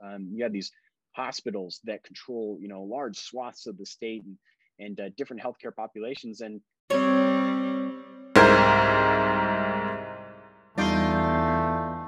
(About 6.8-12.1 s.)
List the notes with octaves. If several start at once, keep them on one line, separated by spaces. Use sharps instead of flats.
G3 C4 C#5
C2 G#2 A#4 C5 G#6
E2 G3 A3 D#4 F4 D5 G6 C7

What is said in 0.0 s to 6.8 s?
Um, you have these hospitals that control you know large swaths of the state and and uh, different healthcare populations, and